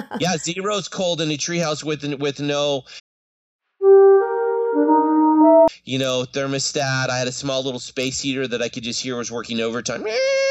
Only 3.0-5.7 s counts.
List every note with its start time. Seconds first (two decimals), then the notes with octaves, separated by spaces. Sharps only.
3.80 G4
4.19 A#4
4.74 D4
4.86 D#4
5.42 E5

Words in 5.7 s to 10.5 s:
you know, thermostat. I had a small little space heater that I could just hear was working overtime,